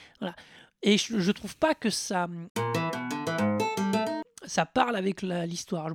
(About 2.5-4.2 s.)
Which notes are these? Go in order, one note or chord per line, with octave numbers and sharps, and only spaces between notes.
A#2
E3
B2
D3
E3
G#2
A4
G3
A3
D#4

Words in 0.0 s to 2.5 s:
voilà. Et je, je trouve pas que ça,